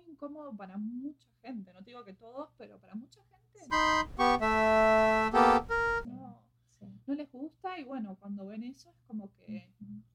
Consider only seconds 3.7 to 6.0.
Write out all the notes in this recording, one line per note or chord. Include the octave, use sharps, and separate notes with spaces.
D#4 B5 C6 G6
B3 G4 C#6
A3 E5
A#3 B3 G4 A4
A#4